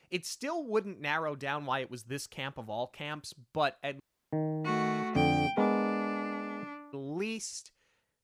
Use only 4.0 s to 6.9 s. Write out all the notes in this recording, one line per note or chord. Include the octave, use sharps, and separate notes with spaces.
D#3
A3 F#4
F2 D3 G5
G#3 B3 D4 A#4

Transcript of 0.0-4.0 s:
It still wouldn't narrow down why it was this camp of all camps, but at